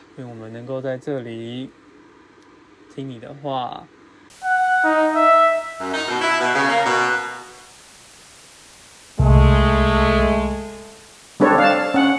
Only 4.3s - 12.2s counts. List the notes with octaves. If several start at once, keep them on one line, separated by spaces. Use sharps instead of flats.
F#5
D#4
E5
F#2
D#4
B2
E4
B2
C#3
A#3
B2
C2 G#3 A3
G3 C4 D4 A4 C#5
F5 A5
C#4 F#5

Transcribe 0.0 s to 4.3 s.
愿我们能够在这里听你的话，